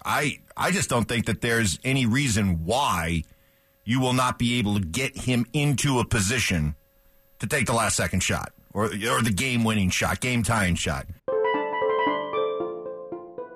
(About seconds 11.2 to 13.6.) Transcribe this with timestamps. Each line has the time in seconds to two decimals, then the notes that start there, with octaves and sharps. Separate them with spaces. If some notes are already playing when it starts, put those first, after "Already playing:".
11.28 A4 C5
11.44 B5
11.54 D4 A5
11.73 B5
11.81 A4 C5
11.89 C6
11.99 B5
12.07 D4 C6
12.33 A4 C5 D6
12.60 F4
12.86 C5
13.12 F4
13.38 B4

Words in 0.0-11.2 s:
I I just don't think that there's any reason why you will not be able to get him into a position to take the last second shot or or the game winning shot, game tying shot.